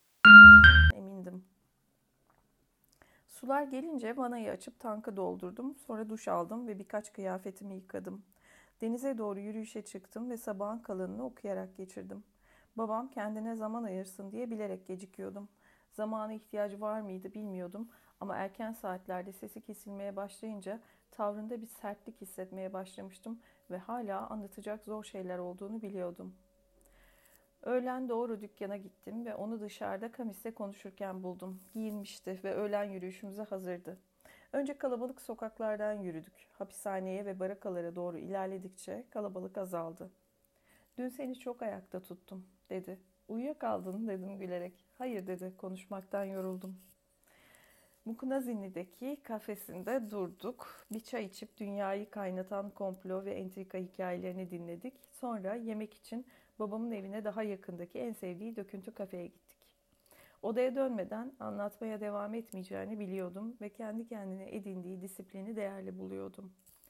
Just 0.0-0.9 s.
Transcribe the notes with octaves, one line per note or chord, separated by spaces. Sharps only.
G#3 F6
D#2
D#2 G6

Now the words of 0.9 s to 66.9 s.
emindim. Sular gelince vanayı açıp tanka doldurdum. Sonra duş aldım ve birkaç kıyafetimi yıkadım. Denize doğru yürüyüşe çıktım ve sabahın kalanını okuyarak geçirdim. Babam kendine zaman ayırsın diye bilerek gecikiyordum. Zamana ihtiyacı var mıydı bilmiyordum ama erken saatlerde sesi kesilmeye başlayınca tavrında bir sertlik hissetmeye başlamıştım ve hala anlatacak zor şeyler olduğunu biliyordum. Öğlen doğru dükkana gittim ve onu dışarıda kamise konuşurken buldum. Giyinmişti ve öğlen yürüyüşümüze hazırdı. Önce kalabalık sokaklardan yürüdük. Hapishaneye ve barakalara doğru ilerledikçe kalabalık azaldı. Dün seni çok ayakta tuttum, dedi. Uyuyakaldın dedim gülerek. Hayır dedi, konuşmaktan yoruldum. Mukunazinli'deki kafesinde durduk. Bir çay içip dünyayı kaynatan komplo ve entrika hikayelerini dinledik. Sonra yemek için babamın evine daha yakındaki en sevdiği döküntü kafeye gittik. Odaya dönmeden anlatmaya devam etmeyeceğini biliyordum ve kendi kendine edindiği disiplini değerli buluyordum.